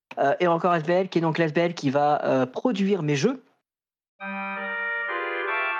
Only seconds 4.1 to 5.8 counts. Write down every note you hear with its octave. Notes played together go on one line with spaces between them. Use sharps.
G3 G5 D#6
A#4 D5
F4 G4 G#4 B4 D5 C6
E5 F5 G5 A5 C#6 D6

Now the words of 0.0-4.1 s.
Et encore ASBL, qui est donc l'ASBL qui va produire mes jeux.